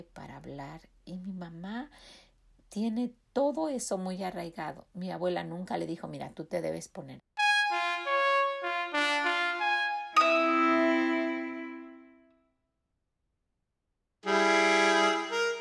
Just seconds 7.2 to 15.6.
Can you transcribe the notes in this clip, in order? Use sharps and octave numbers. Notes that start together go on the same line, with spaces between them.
G#5
F4
C#5
F4
D4
F4
G#5
C4 E4 E5 D#6
G3 E4 G#4
A#4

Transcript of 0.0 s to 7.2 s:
para hablar. Y mi mamá tiene todo eso muy arraigado. Mi abuela nunca le dijo, mira, tú te debes poner